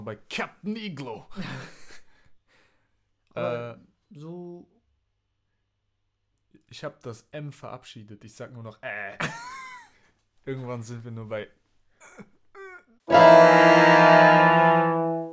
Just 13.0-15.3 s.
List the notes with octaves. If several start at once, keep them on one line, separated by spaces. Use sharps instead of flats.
E3 F3 A#3 D#4 E4 C#5 E5 F5